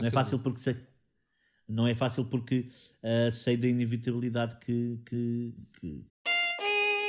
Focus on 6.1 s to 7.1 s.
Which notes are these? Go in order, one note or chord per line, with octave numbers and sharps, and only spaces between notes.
F5
G#4 D#7